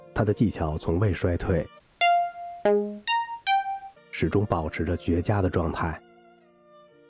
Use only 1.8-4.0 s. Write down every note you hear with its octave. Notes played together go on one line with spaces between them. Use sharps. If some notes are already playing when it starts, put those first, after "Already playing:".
F5
G#3
A#5
G5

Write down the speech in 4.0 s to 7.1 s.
始终保持着绝佳的状态。